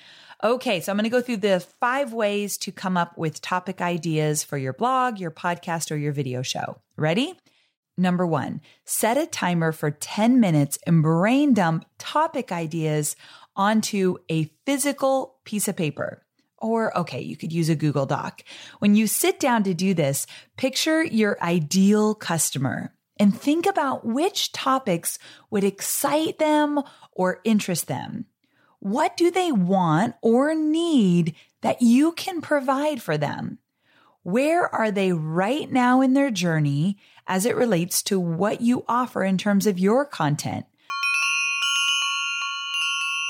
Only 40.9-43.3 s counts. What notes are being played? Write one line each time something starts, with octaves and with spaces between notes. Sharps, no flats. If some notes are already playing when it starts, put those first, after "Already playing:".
Already playing: C#6 F6
D#7
E7
C#6 F7
F6 F#7
F7
F#7
C#6
C#6
F7
F6 E7
E7